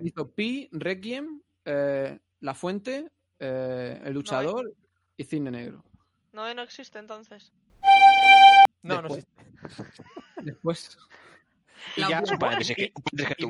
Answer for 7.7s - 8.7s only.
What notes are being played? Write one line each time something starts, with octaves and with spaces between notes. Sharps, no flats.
G5
G5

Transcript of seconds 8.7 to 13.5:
No, no existe. Después, Y La ya, y tuvo.